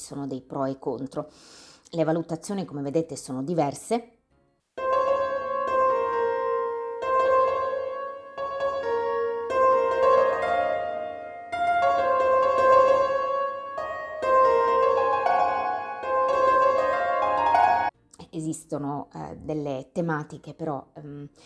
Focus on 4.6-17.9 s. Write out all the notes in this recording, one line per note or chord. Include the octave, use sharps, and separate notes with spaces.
C5
C#5
C#5
C5
A#4
A#4
C5
C5
C#5
C#5
C#5
C#5
A#4
C5
A#4
C5
C#5
C#5
D#5
D#5
F5
D#5
F5
F5
C#5
C5
C5
C#5
C5
C#5
C#5
D#5
C5
A#4
C5
C#5
G#5
G#5
F#5
G#5
C5
C#5
C5
C5
C#5
D#5
F5
G#5
A#5
G#5
F#5
G#5